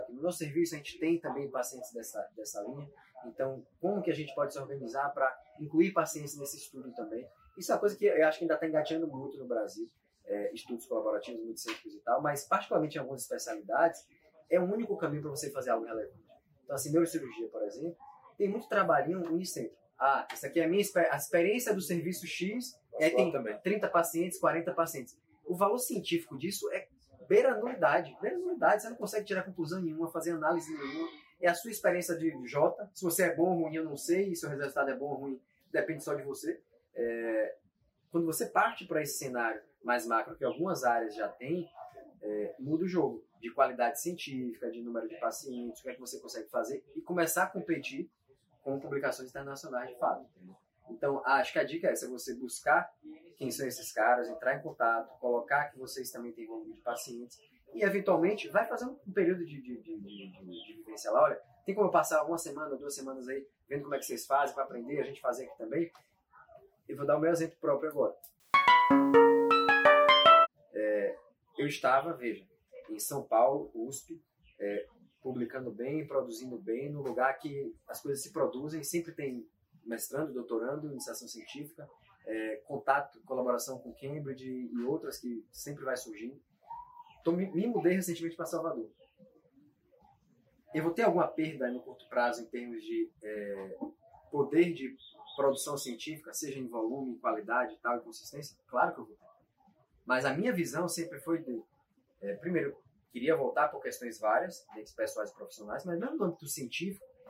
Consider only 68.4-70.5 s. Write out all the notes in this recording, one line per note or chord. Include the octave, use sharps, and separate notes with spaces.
C#6
B5
C#4
A#4
E6
G#5
D5
C6
E5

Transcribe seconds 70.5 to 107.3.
É, eu estava, veja, em São Paulo, USP, é, publicando bem, produzindo bem, no lugar que as coisas se produzem, sempre tem mestrando, doutorando, iniciação científica, é, contato, colaboração com Cambridge e outras que sempre vai surgindo. Então, me, me mudei recentemente para Salvador. Eu vou ter alguma perda no curto prazo em termos de é, poder de produção científica, seja em volume, em qualidade, tal, e consistência? Claro que eu vou ter. Mas a minha visão sempre foi de, é, primeiro, queria voltar por questões várias, pessoais e profissionais, mas mesmo no âmbito científico,